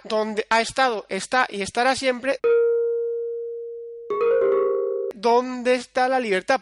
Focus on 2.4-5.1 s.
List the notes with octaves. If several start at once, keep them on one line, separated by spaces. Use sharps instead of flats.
A#4
G#4
A#4
C5
G4
G#4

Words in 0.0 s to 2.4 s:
donde ha estado, está y estará siempre